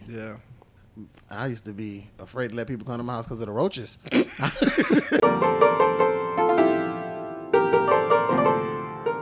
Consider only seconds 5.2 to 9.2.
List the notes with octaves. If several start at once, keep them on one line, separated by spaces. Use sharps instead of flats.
F2 D3 G3 A#3 A#4 D5
A4 C5
A#4 D5
A4 C5
A4 C5
F4 A4
F4
E4 G4
G4 A#4
G4 A#4
D5
A4 C5
A#4 D5
D2 C3 F3 A#3 C5
D5
A4 C5
A#4